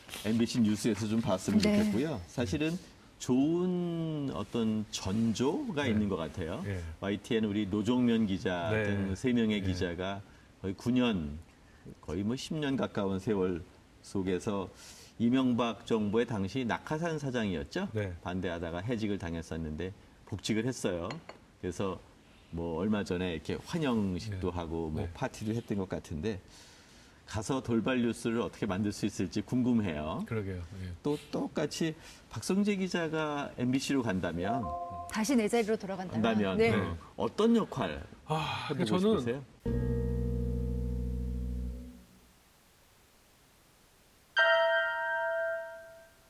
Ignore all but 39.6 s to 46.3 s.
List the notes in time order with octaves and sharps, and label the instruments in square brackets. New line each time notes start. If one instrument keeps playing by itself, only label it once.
[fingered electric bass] B1 A#3
[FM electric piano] E5 A#5 F6 G6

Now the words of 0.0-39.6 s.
MBC 뉴스에서 좀 봤으면 네. 좋겠고요. 사실은 좋은 어떤 전조가 있는 것 같아요. 예. YTN 우리 노종면 기자 네. 등세 명의 예. 기자가 거의 9년, 거의 뭐 10년 가까운 세월 속에서 이명박 정부의 당시 낙하산 사장이었죠. 네. 반대하다가 해직을 당했었는데 복직을 했어요. 그래서 뭐 얼마 전에 이렇게 환영식도 네. 하고 뭐 네. 파티도 했던 것 같은데 가서 돌발 뉴스를 어떻게 만들 수 있을지 궁금해요. 그러게요. 예. 또 똑같이 박성재 기자가 MBC로 간다면 다시 내 자리로 돌아간다면. 간다면 네. 네. 어떤 역할 아, 해보고 저는 싶으세요?